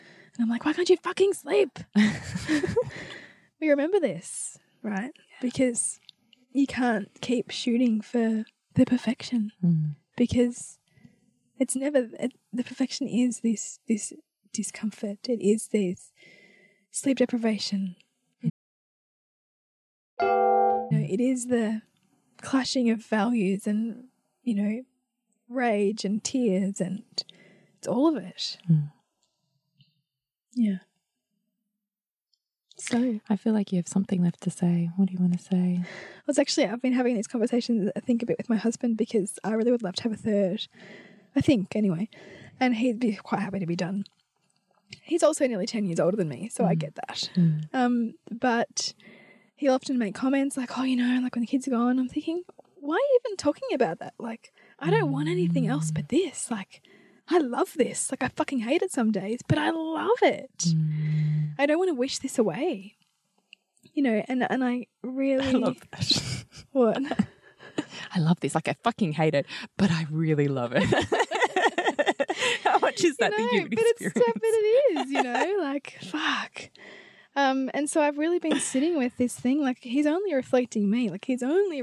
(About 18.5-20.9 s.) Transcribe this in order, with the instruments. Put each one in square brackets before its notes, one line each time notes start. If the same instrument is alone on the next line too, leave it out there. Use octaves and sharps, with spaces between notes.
[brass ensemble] A3 B4 G5 [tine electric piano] G4 F5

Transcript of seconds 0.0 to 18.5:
and I'm like, why can't you fucking sleep? we remember this, right? Because you can't keep shooting for the perfection hmm. because it's never it, the perfection is this this discomfort. It is this sleep deprivation. You